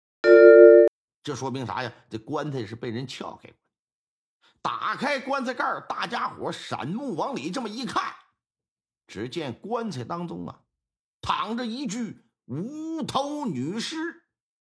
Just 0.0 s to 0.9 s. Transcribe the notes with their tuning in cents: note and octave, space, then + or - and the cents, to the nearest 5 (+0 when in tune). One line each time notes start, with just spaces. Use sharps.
F4 +5 A4 +40 D5 +0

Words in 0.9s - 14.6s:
这说明啥呀？这棺材是被人撬开过。打开棺材盖大家伙闪目往里这么一看，只见棺材当中啊，躺着一具无头女尸。